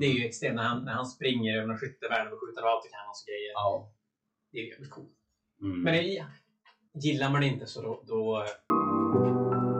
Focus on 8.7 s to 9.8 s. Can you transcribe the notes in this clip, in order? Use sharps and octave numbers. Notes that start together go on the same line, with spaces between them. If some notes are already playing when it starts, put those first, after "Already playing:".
Already playing: G2 E3 G3 A#3 C6 C#6 D#6
B2 G3 B3
E6